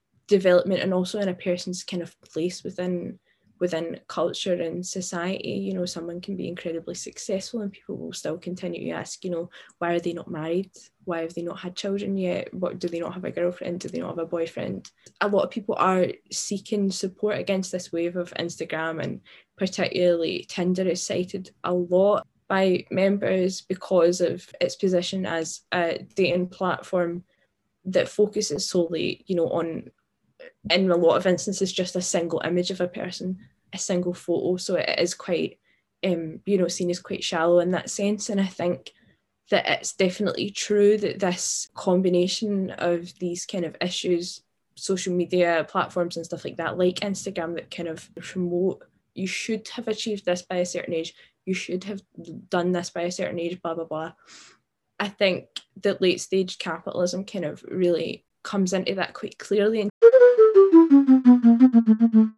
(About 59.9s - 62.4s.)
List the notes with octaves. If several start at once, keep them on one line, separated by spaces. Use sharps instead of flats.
A#4
C5
B4
A4
G4
E4
C#4
C4
B3
A#3
C4
A#3
A3
A#3
A3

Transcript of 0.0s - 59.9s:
development and also in a person's kind of place within within culture and society. You know someone can be incredibly successful and people will still continue to ask you know why are they not married? Why have they not had children yet? What do they not have a girlfriend? Do they not have a boyfriend? A lot of people are seeking support against this wave of instagram and particularly tinder is cited a lot by members because of its position as a dating platform that focuses solely you know on in a lot of instances just a single image of a person a single photo. So it is quite um, you know seen as quite shallow in that sense. And i think that it's definitely true that this combination of these kind of issues social media platforms and stuff like that like instagram that kind of promote you should have achieved this by a certain age. You should have done this by a certain age blah blah blah i think that late stage capitalism kind of really comes into that quite clearly in